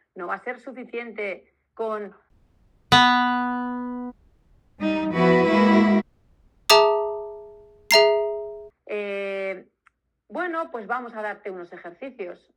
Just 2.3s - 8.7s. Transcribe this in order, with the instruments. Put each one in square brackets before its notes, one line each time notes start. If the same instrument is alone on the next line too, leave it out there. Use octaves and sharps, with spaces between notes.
[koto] B3
[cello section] G3 D#4
F3 B3 E4 F#4 B4
G#3 A#3 E4 F#4
[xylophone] G#4 E5 A5 A#5 D6 D#6
G#4 E5 A#5 C7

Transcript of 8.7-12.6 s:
eh, bueno, pues vamos a darte unos ejercicios.